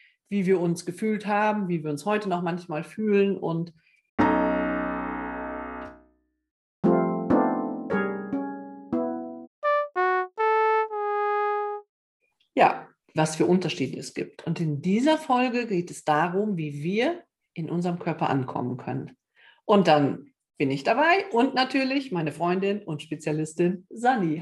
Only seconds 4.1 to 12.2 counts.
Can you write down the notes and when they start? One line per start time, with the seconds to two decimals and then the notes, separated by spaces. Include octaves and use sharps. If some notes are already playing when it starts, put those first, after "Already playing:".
4.19 B1 C#4 D#4 A4 D#5 A#5
6.84 F3 G3 A3 C4 F4
7.30 A3 B3 C4 D4 D#4 F4
7.90 G3 G#4 A#4 C#5
8.33 C#4
8.93 B3 E4
9.64 D5
9.96 F#4
10.39 A4
10.91 G#4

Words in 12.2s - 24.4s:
ja, was für Unterschiede es gibt. Und in dieser Folge geht es darum, wie wir in unserem Körper ankommen können. Und dann bin ich dabei und natürlich meine Freundin und Spezialistin Sani.